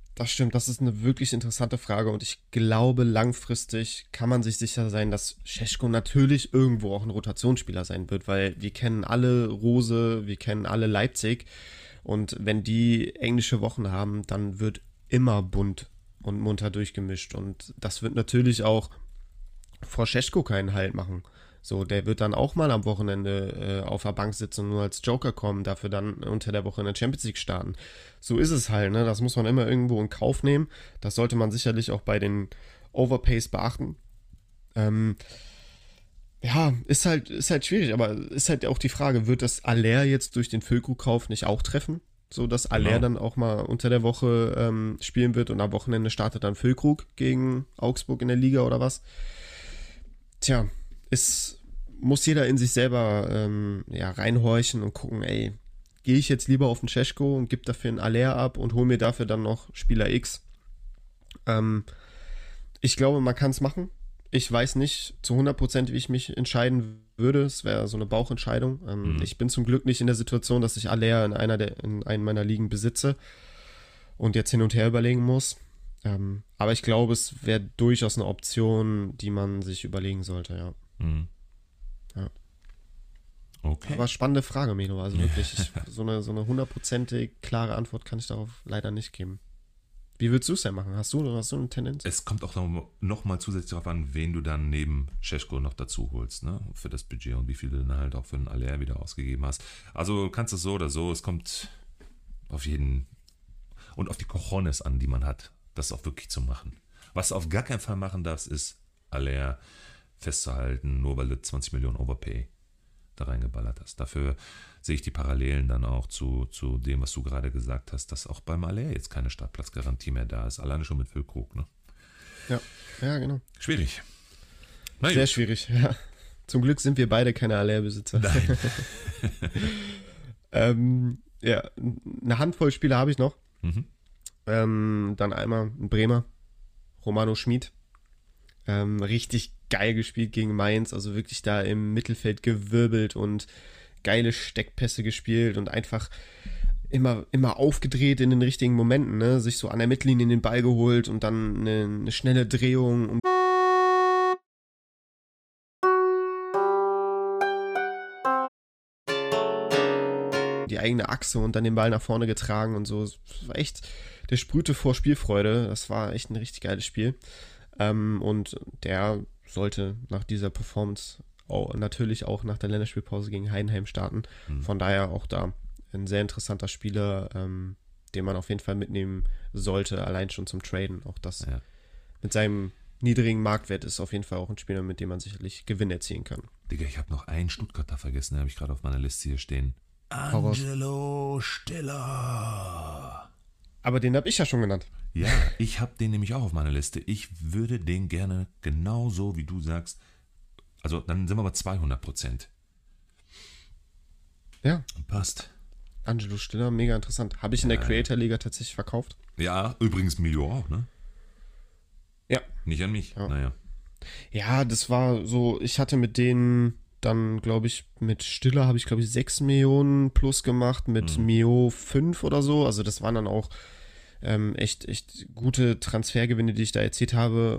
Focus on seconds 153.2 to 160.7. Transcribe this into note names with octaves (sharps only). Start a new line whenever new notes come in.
F#4
F#4
G3
G5
F#5
C4
C#3 F4 D5 A5
F#3 A3
C#3 A#3 B3 D4 D#4 E5
C#3 F4 F#4 A#4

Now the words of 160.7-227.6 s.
die eigene Achse und dann den Ball nach vorne getragen und so. Das war echt, der sprühte vor Spielfreude. Das war echt ein richtig geiles Spiel. Ähm, und der sollte nach dieser Performance auch, natürlich auch nach der Länderspielpause gegen Heidenheim starten. Von daher auch da ein sehr interessanter Spieler, ähm, den man auf jeden Fall mitnehmen sollte, allein schon zum Traden. Auch das Ja. mit seinem niedrigen Marktwert ist auf jeden Fall auch ein Spieler, mit dem man sicherlich Gewinn erzielen kann. Digga, ich habe noch einen Stuttgarter vergessen, den habe ich gerade auf meiner Liste hier stehen. Angelo Stiller. Aber den habe ich ja schon genannt. Ja, ich habe den nämlich auch auf meiner Liste. Ich würde den gerne genauso, wie du sagst, also dann sind wir bei 200 Prozent. Ja, Passt. Angelo Stiller, mega interessant. Habe ich in der Ja. Creator Liga tatsächlich verkauft. Ja, übrigens Milio auch, ne? Ja. Nicht an mich. Ja. Naja. Ja, das war so, ich hatte mit denen dann, glaube ich, mit Stiller habe ich, glaube ich, 6 Millionen plus gemacht, mit Mio 5 oder so. Also das waren dann auch ähm, echt, echt gute Transfergewinne, die ich da erzielt habe.